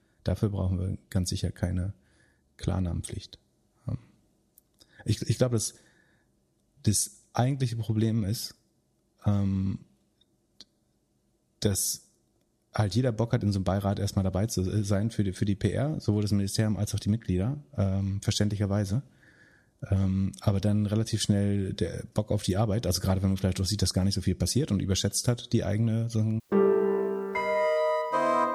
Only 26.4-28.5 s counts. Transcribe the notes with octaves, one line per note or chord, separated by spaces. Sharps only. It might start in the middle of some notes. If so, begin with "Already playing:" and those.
C2 G3 G4 A4
A#4 D#5 B5 C7
D3 B3 E4 C5 D#5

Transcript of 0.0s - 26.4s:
dafür brauchen wir ganz sicher keine Klarnamenpflicht. Ähm, ich ich glaube, dass das eigentliche Problem ist, ähm, dass halt jeder Bock hat, in so einem Beirat erstmal dabei zu sein für die, für die PR, sowohl das Ministerium als auch die Mitglieder, ähm, verständlicherweise. Ähm, aber dann relativ schnell der Bock auf die Arbeit, also gerade wenn man vielleicht auch sieht, dass gar nicht so viel passiert und überschätzt hat die eigene so